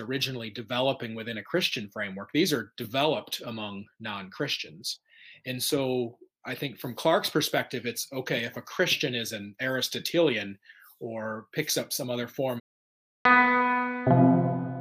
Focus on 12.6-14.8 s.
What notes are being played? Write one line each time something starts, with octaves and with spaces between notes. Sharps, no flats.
B3
C3 F3